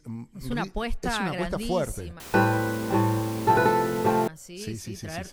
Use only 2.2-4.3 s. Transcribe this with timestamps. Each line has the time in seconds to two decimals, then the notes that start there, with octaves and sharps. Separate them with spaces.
2.34 A2 G3 C4 B4
2.90 A2 G3 C4
3.47 C3 F3 A3 C4 A4
3.57 B4
3.65 A4
4.04 C3 F3 A3 C4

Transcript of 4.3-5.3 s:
sí, sí, traer sí.